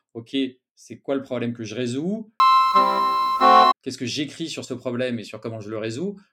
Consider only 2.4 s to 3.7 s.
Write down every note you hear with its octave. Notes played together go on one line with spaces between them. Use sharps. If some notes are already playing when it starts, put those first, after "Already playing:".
Already playing: C6 E6
G3 C4 E4 C6 E6
A3 C4 F#4 C6 E6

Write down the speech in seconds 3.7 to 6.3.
Qu'est-ce que j'écris sur ce problème et sur comment je le résous?